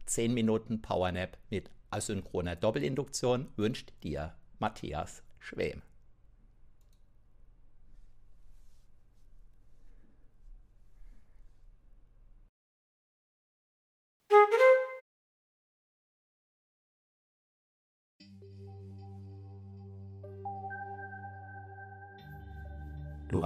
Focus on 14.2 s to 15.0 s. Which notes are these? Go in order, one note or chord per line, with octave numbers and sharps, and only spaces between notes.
G#4
A#4
C5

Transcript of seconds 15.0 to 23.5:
Du